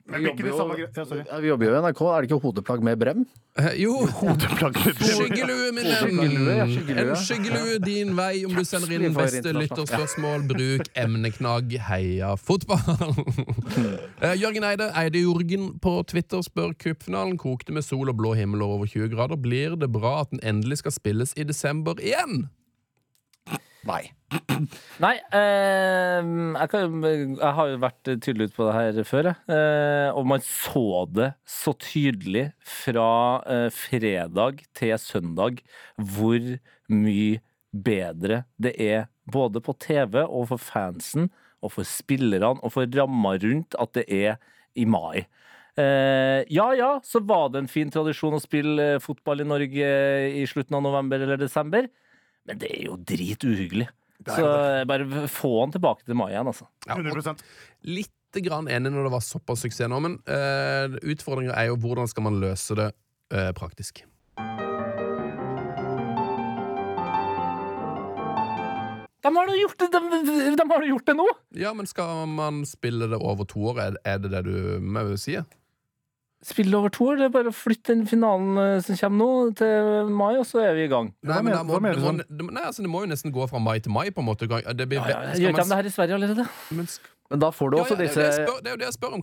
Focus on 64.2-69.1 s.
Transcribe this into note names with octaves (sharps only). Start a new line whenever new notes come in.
A2 G5
G3 A#3 D#5
A2 D5
G3 A#3 D#5
D2
C3 G3 C4
D2 F5
C3 G3 C4 F5
A#2 G5
G3 C4 A5
A#2 G5
G3 C4 F5
G2 G5
F3 C4 A5
G5
G2 A5
F3 C4
G2
D#3 A3 C4
G2 F5
D#3 A3 C4 G5
A2 A5
F3 A3 C4 G5
A2 G5